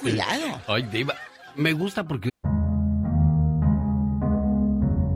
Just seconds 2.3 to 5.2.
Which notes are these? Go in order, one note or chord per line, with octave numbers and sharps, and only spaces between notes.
E2 C#3 G#3
E1 D#2 D#3 A#3
D#2 C#3 G#3
C#2 C#3 G#3 B3
F#1 E2 C#3 F#3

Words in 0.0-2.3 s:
cuidado. Ay, Diva. Me gusta porque